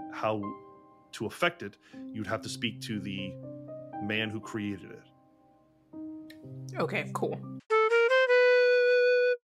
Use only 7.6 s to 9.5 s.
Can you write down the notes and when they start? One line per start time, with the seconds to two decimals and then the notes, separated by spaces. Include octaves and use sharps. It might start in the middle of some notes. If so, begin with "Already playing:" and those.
7.70 A4
7.90 A#4
8.09 C5
8.28 B4